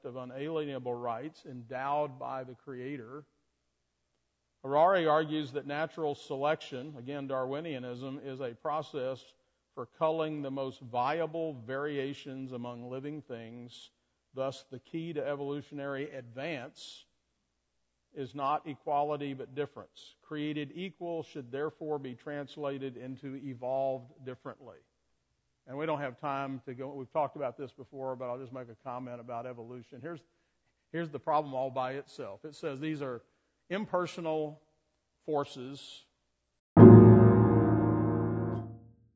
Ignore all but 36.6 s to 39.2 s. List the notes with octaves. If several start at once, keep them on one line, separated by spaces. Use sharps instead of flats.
A1 D#2 A#2 F#3 G#3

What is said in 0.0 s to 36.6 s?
of unalienable rights endowed by the Creator. Harari argues that natural selection, again Darwinianism, is a process for culling the most viable variations among living things, thus the key to evolutionary advance is not equality but difference. Created equal should therefore be translated into evolved differently. And we don't have time to go, we've talked about this before, but I'll just make a comment about evolution. Here's, here's the problem all by itself. It says these are impersonal forces,